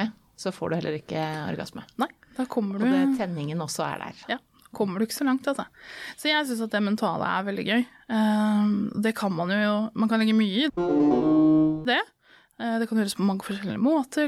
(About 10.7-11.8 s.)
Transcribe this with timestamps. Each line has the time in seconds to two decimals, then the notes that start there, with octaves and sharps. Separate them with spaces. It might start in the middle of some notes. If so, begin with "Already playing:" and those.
10.77 F3
10.88 D3
10.99 D3
11.10 B2
11.21 D#3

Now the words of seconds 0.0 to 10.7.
med, så får du heller ikke orgasme. Nei, da kommer Og du det, tenningen også er der. Ja, kommer du ikke så langt, altså. Så jeg syns at det mentale er veldig gøy. Eh, Det kan man jo Man kan legge mye i